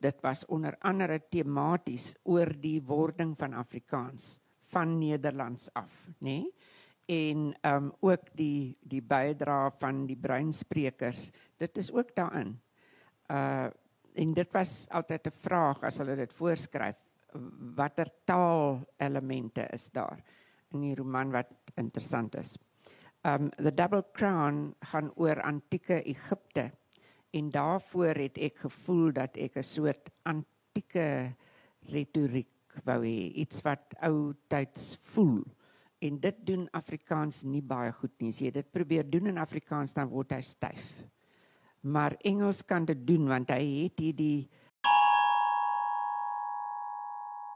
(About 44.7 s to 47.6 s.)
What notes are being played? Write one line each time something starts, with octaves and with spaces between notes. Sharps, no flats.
G#5 A#5 B5 C#6 G#6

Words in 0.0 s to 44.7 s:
Dit was onder andere tematies oor die wording van Afrikaans van Nederlands af, nê? Nee? En ehm um, ook die die bydra van die breinsprekers. Dit is ook daarin. Uh en dit was altyd 'n vraag as hulle dit voorskryf watter taalelemente is daar in die roman wat interessant is. Um The Double Crown gaan oor antieke Egipte en daarvoor het ek gevoel dat ek 'n soort antieke retoriek wou hê, iets wat ou tyds voel. En dit doen Afrikaans nie baie goed nie. As jy dit probeer doen in Afrikaans dan word hy styf. Maar Engels kan dit doen want hy het hierdie